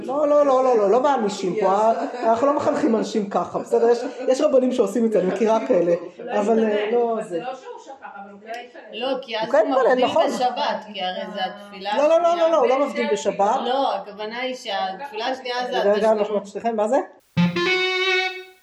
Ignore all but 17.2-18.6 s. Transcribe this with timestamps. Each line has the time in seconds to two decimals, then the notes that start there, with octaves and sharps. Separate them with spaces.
17.37 F3
17.56 F4
17.66 F#4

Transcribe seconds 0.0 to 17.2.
לא, לא, את לא, זה. לא, לא, לא מענישים פה, אנחנו לא מחנכים אנשים ככה, בסדר? יש- יש רבנים שעושים את זה, אני מכירה כאלה, אבל אה, לא זה. זה לא שהוא שכח, אבל הוא כן התפלל. לא, כי אז הוא כן התפלל, מבדיל נכון. בשבת, כי הרי זה התפילה לא, לא, לא, לא, לא, הוא לא השנייה. מבדיל בשבת. לא, הכוונה היא שהתפילה השנייה זה רגע, רגע, אנחנו התשלום. שניכם, מה זה?